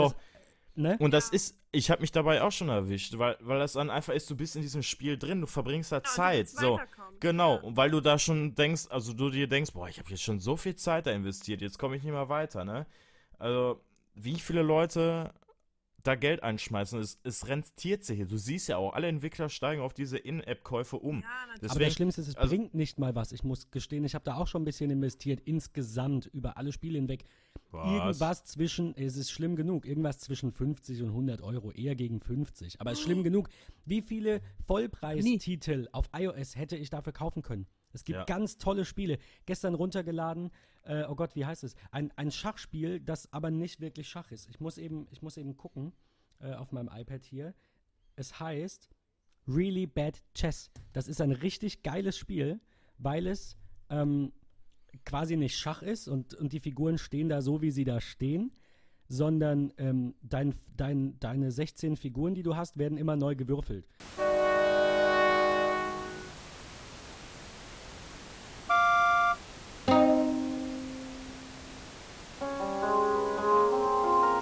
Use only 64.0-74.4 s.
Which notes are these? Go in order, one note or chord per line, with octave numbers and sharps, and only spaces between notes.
D#3 G#3 F#4 D5
F5 D6
C4 D#4
C#4
G3
G#3
B4
G#3
A#3
C4
G#4
F4
A#4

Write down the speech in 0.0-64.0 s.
Das, ne? Und das ist, ich habe mich dabei auch schon erwischt, weil, weil das dann einfach ist, du bist in diesem Spiel drin, du verbringst da Ja, du Zeit, so. Genau, Ja. und weil du da schon denkst, also du dir denkst, boah, ich habe jetzt schon so viel Zeit da investiert, jetzt komme ich nicht mehr weiter, ne? Also, wie viele Leute da Geld einschmeißen, es, es rentiert sich hier. Du siehst ja auch, alle Entwickler steigen auf diese In-App-Käufe um. Ja. Deswegen- Aber das Schlimmste ist, es also- bringt nicht mal was. Ich muss gestehen, ich habe da auch schon ein bisschen investiert, insgesamt über alle Spiele hinweg. Was? Irgendwas zwischen, es ist schlimm genug, irgendwas zwischen 50 und 100 Euro, eher gegen 50. Aber es ist schlimm genug. Wie viele Vollpreistitel auf iOS hätte ich dafür kaufen können? Es gibt Ja. ganz tolle Spiele. Gestern runtergeladen, äh, oh Gott, wie heißt es? Ein, ein Schachspiel, das aber nicht wirklich Schach ist. Ich muss eben, ich muss eben gucken äh, auf meinem iPad hier. Es heißt Really Bad Chess. Das ist ein richtig geiles Spiel, weil es ähm, quasi nicht Schach ist und, und die Figuren stehen da so, wie sie da stehen, sondern ähm, dein, dein, deine 16 Figuren, die du hast, werden immer neu gewürfelt.